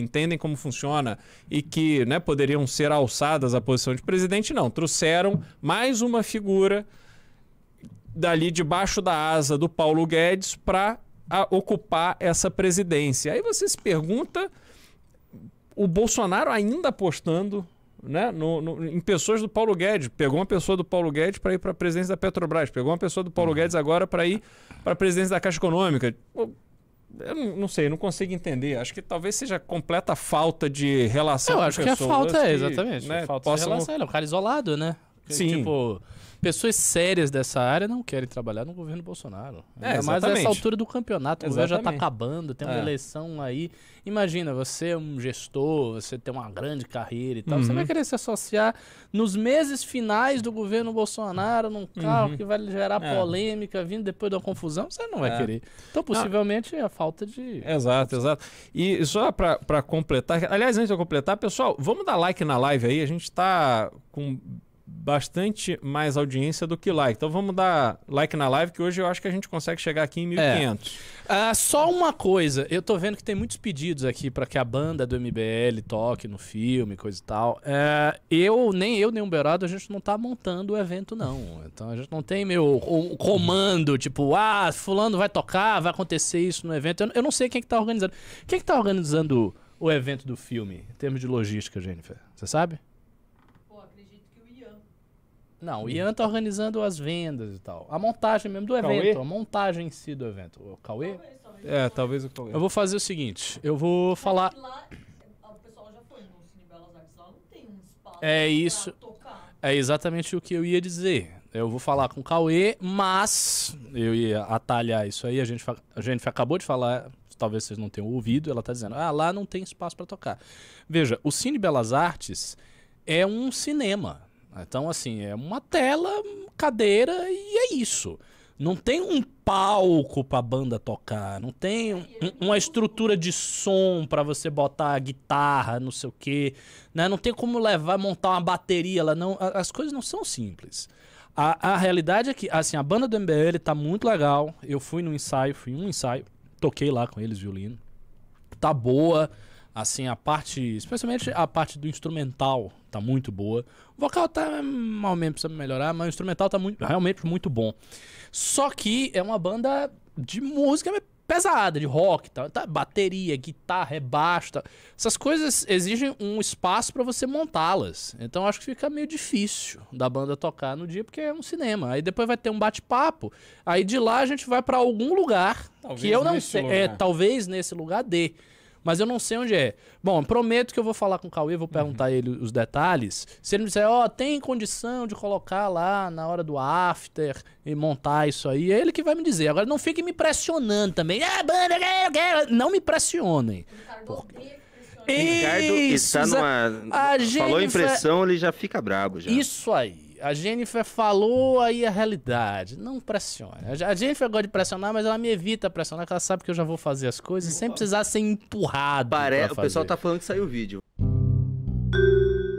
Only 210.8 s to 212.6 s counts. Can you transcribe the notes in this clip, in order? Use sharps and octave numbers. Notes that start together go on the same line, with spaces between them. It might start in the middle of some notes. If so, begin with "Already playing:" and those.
G1 G2 C3
B1
F#4 G4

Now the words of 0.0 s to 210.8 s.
entendem como funciona e que né, poderiam ser alçadas à posição de presidente, não. Trouxeram mais uma figura dali debaixo da asa do Paulo Guedes para ocupar essa presidência. Aí você se pergunta, o Bolsonaro ainda apostando né, no, no, em pessoas do Paulo Guedes. Pegou uma pessoa do Paulo Guedes para ir para a presidência da Petrobras. Pegou uma pessoa do Paulo uhum. Guedes agora para ir para a presidência da Caixa Econômica. Eu não, não, sei, não consigo entender. Acho que talvez seja completa falta de relação Eu acho que a falta é, exatamente. Né, falta possam... de relação. Ele é um cara isolado, né? Sim. Tipo, pessoas sérias dessa área não querem trabalhar no governo Bolsonaro. É, mas essa altura do campeonato, o governo já está acabando, tem uma é. eleição aí. Imagina, você é um gestor, você tem uma grande carreira e tal. Uhum. Você vai querer se associar nos meses finais do governo Bolsonaro num carro uhum. que vai gerar é. polêmica, vindo depois da confusão? Você não vai é. querer. Então, possivelmente, é a falta de. Exato, exato. E só para completar, aliás, antes de eu completar, pessoal, vamos dar like na live aí. A gente está com bastante mais audiência do que like. Então vamos dar like na live, que hoje eu acho que a gente consegue chegar aqui em 1500. É. Uh, só uma coisa, eu tô vendo que tem muitos pedidos aqui para que a banda do MBL toque no filme, coisa e tal. Uh, eu, nem eu, nem o Berado, a gente não tá montando o evento, não. Então a gente não tem meu comando, tipo, ah, fulano vai tocar, vai acontecer isso no evento. Eu, eu não sei quem que tá organizando. Quem que tá organizando o evento do filme, em termos de logística, Jennifer? Você sabe? Não, o Ian tá organizando as vendas e tal. A montagem mesmo do Cauê? evento, a montagem em si do evento. O Cauê? Talvez, talvez. É, talvez o Cauê. Eu vou fazer o seguinte, eu vou falar... Lá, o pessoal já foi no Cine Belas Artes, lá não tem um espaço é isso, tocar. É exatamente o que eu ia dizer. Eu vou falar com o Cauê, mas eu ia atalhar isso aí. A gente, a gente acabou de falar, talvez vocês não tenham ouvido, ela tá dizendo, ah, lá não tem espaço para tocar. Veja, o Cine Belas Artes é um cinema então, assim, é uma tela, cadeira e é isso. Não tem um palco pra banda tocar, não tem um, uma estrutura de som para você botar guitarra, não sei o quê, né? Não tem como levar, montar uma bateria lá, não. As coisas não são simples. A, a realidade é que, assim, a banda do MBL tá muito legal. Eu fui no ensaio, fui um ensaio, toquei lá com eles violino. Tá boa. Assim, a parte, especialmente a parte do instrumental tá muito boa. O vocal tá mal menos precisa melhorar, mas o instrumental tá muito, realmente muito bom. Só que é uma banda de música pesada, de rock, tá, tá bateria, guitarra, é baixo, tá. essas coisas exigem um espaço para você montá-las. Então acho que fica meio difícil da banda tocar no dia porque é um cinema. Aí depois vai ter um bate-papo. Aí de lá a gente vai para algum lugar talvez que eu não sei, é talvez nesse lugar dê. Mas eu não sei onde é. Bom, prometo que eu vou falar com o Cauê, vou perguntar uhum. ele os detalhes. Se ele me disser, ó, oh, tem condição de colocar lá na hora do after e montar isso aí, é ele que vai me dizer. Agora não fique me pressionando também. Ah, banda, eu quero. Não me pressionem. Por... Ricardo está numa. A falou impressão, ele já fica brabo já. Isso aí. A Jennifer falou aí a realidade. Não pressione. A Jennifer gosta de pressionar, mas ela me evita pressionar, porque ela sabe que eu já vou fazer as coisas sem precisar ser empurrado. Pare... O pessoal tá falando que saiu o vídeo.